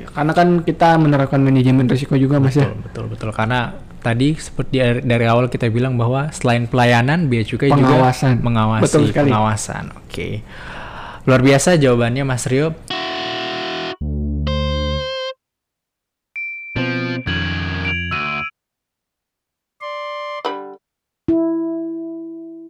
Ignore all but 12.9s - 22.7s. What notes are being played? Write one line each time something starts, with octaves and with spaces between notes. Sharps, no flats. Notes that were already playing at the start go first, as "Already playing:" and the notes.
E4 F#4
D2
C5
D7
B2 F3 C4
F2 D#3 C#4 G#6 F#7
D7 F7
D2 E6 D#7
D5 C6
D3 G3 B5
E4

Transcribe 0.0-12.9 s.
Karena kan kita menerapkan manajemen risiko juga Mas ya. Betul, betul, betul. Karena tadi seperti dari, awal kita bilang bahwa selain pelayanan, bea cukai Pengawasan. juga mengawasi Betul sekali. pengawasan. Oke. Luar biasa jawabannya Mas Rio.